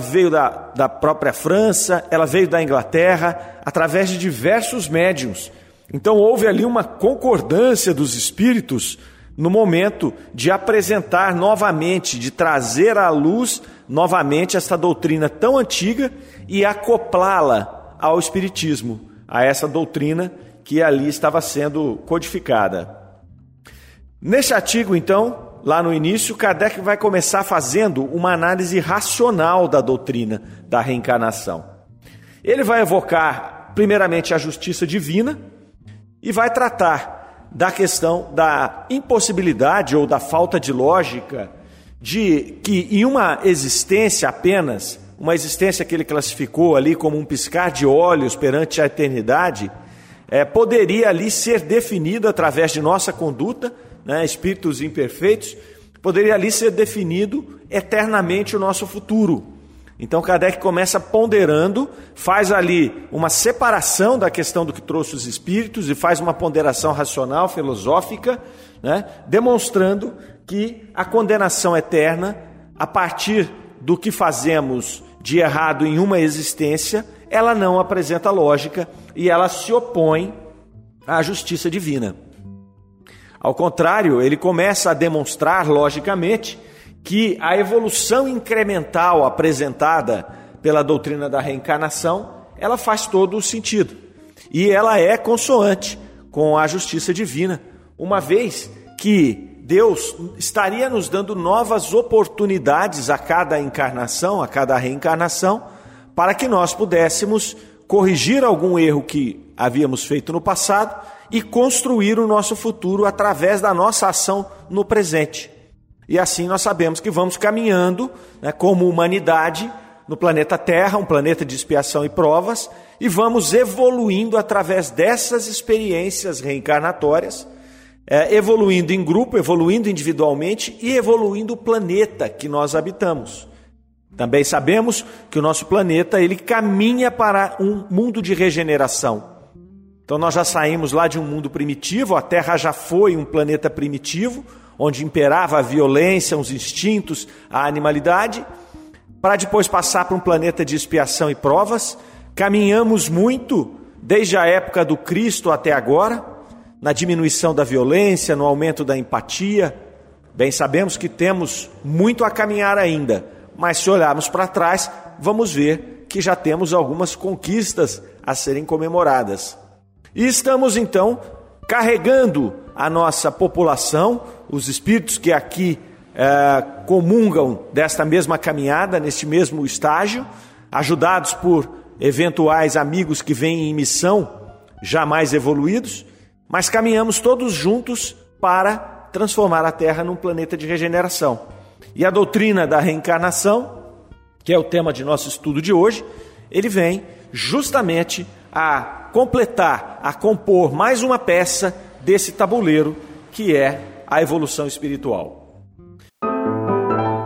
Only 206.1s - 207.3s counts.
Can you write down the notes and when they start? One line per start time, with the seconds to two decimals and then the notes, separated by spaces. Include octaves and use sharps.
206.22 A3 C4 D#6
206.45 A2
206.67 G3 B3 D#6
206.90 A2 E6
206.98 G5
207.05 A5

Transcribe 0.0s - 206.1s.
veio da, da própria França, ela veio da Inglaterra, através de diversos médiums. Então houve ali uma concordância dos espíritos no momento de apresentar novamente, de trazer à luz novamente esta doutrina tão antiga e acoplá-la ao Espiritismo, a essa doutrina que ali estava sendo codificada. Neste artigo, então, lá no início, Kardec vai começar fazendo uma análise racional da doutrina da reencarnação. Ele vai evocar, primeiramente, a justiça divina e vai tratar da questão da impossibilidade ou da falta de lógica de que em uma existência apenas, uma existência que ele classificou ali como um piscar de olhos perante a eternidade, é, poderia ali ser definido através de nossa conduta, né, espíritos imperfeitos, poderia ali ser definido eternamente o nosso futuro. Então Kardec começa ponderando, faz ali uma separação da questão do que trouxe os espíritos e faz uma ponderação racional, filosófica, né, demonstrando que a condenação eterna, a partir do que fazemos de errado em uma existência, ela não apresenta lógica e ela se opõe à justiça divina. Ao contrário, ele começa a demonstrar logicamente que a evolução incremental apresentada pela doutrina da reencarnação, ela faz todo o sentido. E ela é consoante com a justiça divina, uma vez que Deus estaria nos dando novas oportunidades a cada encarnação, a cada reencarnação, para que nós pudéssemos corrigir algum erro que havíamos feito no passado e construir o nosso futuro através da nossa ação no presente. E assim nós sabemos que vamos caminhando né, como humanidade no planeta Terra, um planeta de expiação e provas, e vamos evoluindo através dessas experiências reencarnatórias é, evoluindo em grupo, evoluindo individualmente e evoluindo o planeta que nós habitamos. Também sabemos que o nosso planeta ele caminha para um mundo de regeneração. Então nós já saímos lá de um mundo primitivo, a Terra já foi um planeta primitivo, onde imperava a violência, os instintos, a animalidade, para depois passar para um planeta de expiação e provas. Caminhamos muito desde a época do Cristo até agora, na diminuição da violência, no aumento da empatia. Bem, sabemos que temos muito a caminhar ainda, mas se olharmos para trás, vamos ver que já temos algumas conquistas a serem comemoradas. E estamos então carregando a nossa população, os espíritos que aqui é, comungam desta mesma caminhada, neste mesmo estágio, ajudados por eventuais amigos que vêm em missão, já mais evoluídos, mas caminhamos todos juntos para transformar a Terra num planeta de regeneração. E a doutrina da reencarnação, que é o tema de nosso estudo de hoje, ele vem justamente a completar, a compor mais uma peça desse tabuleiro que é a evolução espiritual.